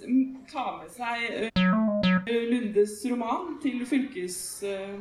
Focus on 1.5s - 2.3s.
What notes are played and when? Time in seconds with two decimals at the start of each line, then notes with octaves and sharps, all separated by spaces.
1.56 F#3
1.73 A3
1.88 G#3
2.03 F#3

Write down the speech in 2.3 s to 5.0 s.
Lundes roman til fylkes